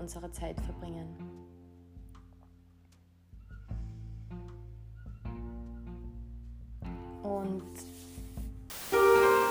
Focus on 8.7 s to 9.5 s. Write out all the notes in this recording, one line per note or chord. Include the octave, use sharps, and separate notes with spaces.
G4 A#4
A#4
A#3
C5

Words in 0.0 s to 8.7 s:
unsere Zeit verbringen. Und